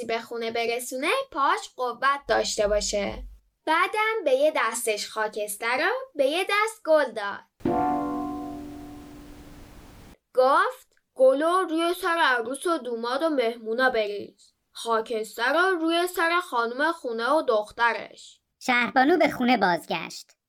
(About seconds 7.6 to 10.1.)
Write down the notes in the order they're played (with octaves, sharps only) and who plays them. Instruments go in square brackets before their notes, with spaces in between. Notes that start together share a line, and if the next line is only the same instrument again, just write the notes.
[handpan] B3 D4 F4 F#4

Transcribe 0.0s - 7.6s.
به خونه برسونه پاش قوت داشته باشه. بعدم به یه دستش خاکستر و به یه دست گل داد.